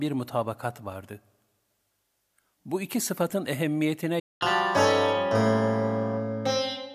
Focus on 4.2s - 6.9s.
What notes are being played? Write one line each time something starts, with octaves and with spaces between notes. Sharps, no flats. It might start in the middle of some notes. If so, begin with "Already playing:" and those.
F3 G3 F#4 A5
G2 C#4 D#4 A4
A2 A#3
C4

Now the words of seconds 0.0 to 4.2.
bir mutabakat vardı.'' Bu iki sıfatın ehemmiyetine